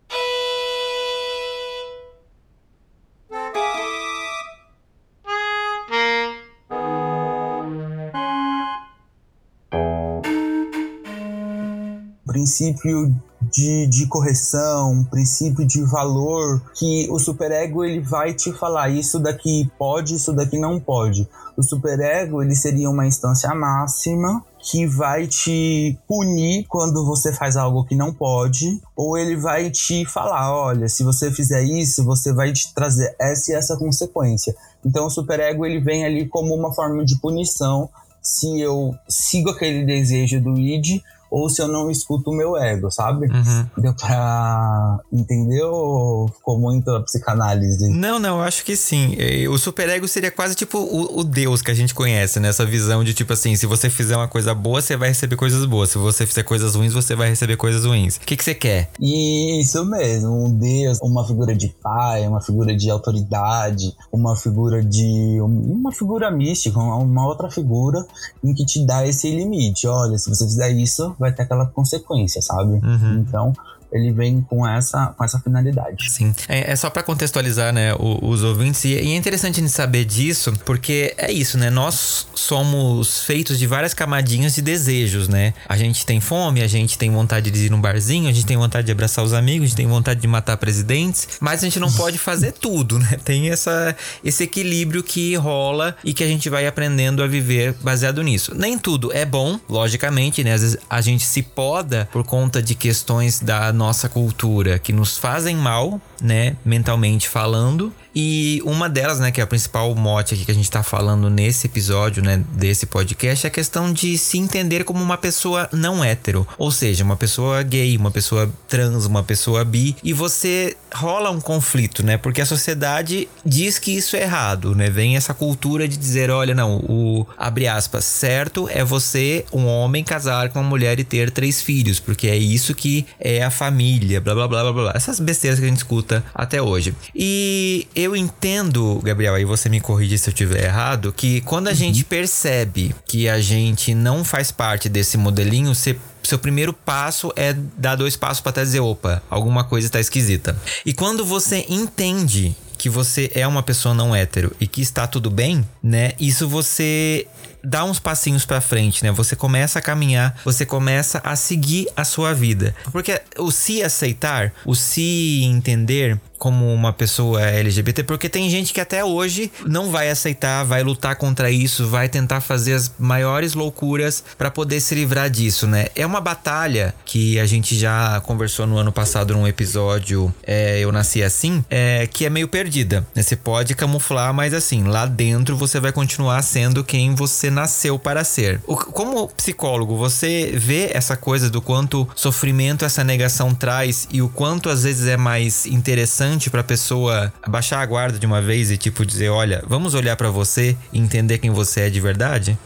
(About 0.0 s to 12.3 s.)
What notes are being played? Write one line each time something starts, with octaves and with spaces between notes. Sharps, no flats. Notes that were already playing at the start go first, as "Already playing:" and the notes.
B4 E5
C4 A4
G#4 A#4 E5 F5 D6 D#6
E4 A4
G#4
A#3
D#3 B3 G#4
C#4 G#5 C6 F#6
E2 G#4 G5
D#4 A4
D#4
G#3